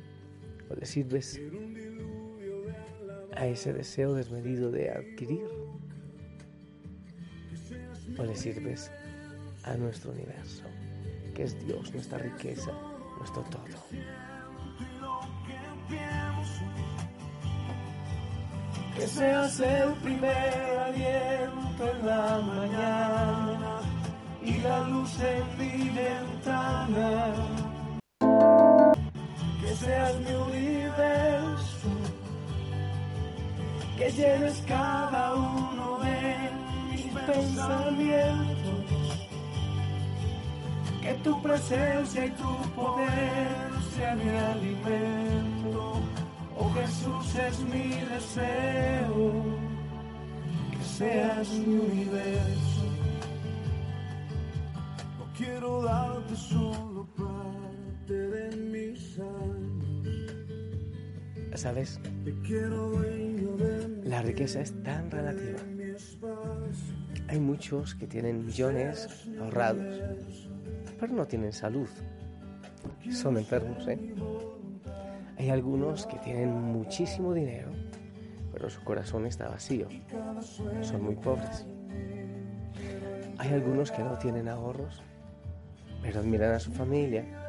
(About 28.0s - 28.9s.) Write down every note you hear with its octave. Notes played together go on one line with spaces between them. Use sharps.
A2 A3 C4
D4
D#4
D4